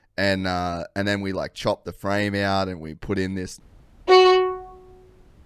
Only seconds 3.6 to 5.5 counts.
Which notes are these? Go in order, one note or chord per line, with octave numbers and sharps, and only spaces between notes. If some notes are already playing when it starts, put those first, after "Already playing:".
F#4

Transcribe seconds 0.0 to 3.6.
And uh, and then we like chopped the frame out and we put in this